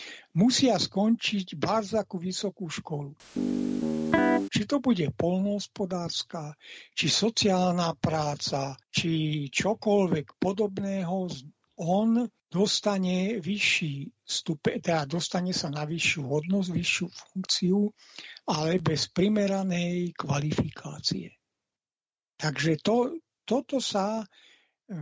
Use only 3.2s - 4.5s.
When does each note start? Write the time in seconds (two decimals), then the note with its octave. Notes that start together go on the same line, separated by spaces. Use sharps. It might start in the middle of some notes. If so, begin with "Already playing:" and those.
3.35 G1
3.81 D#2
4.14 G2 B3 E4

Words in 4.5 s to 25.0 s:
Či to bude polnohospodárska, či sociálna práca, či čokoľvek podobného, on dostane vyšší stupe, teda dostane sa na vyššiu hodnosť, vyššiu funkciu, ale bez primeranej kvalifikácie. Takže to, toto sa